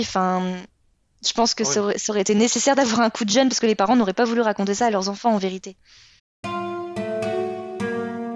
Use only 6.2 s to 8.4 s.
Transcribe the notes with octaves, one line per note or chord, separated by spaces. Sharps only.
F4
A3
F#4
A#3